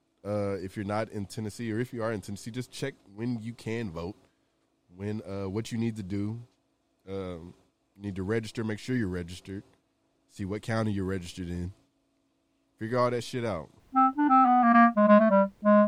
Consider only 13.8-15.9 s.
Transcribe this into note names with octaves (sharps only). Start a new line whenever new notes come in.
C4
D4
C4
B3
A#3
A#3
G#3
G#3
A3
G3
G#3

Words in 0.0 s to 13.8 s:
Uh, if you're not in Tennessee or if you are in Tennessee, just check when you can vote. When uh, what you need to do. Um, you need to register, make sure you're registered. See what county you're registered in. Figure all that shit out.